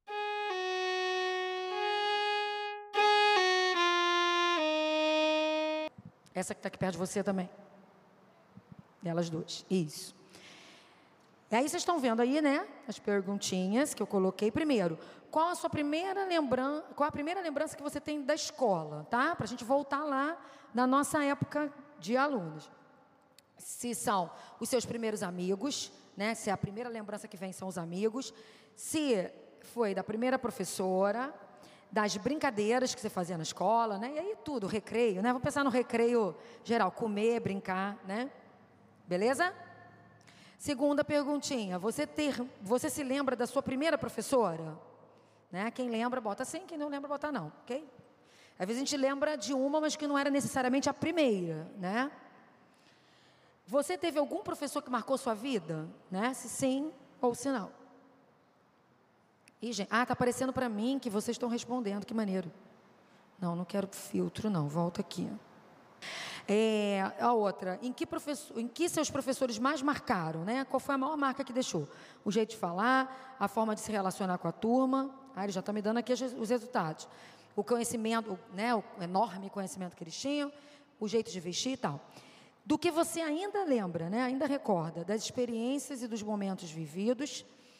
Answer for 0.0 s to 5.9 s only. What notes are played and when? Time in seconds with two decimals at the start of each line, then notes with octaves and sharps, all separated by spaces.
0.09 G#4
0.50 F#4
1.73 G#4
2.95 G#4
3.36 F#4
3.77 F4
4.58 D#4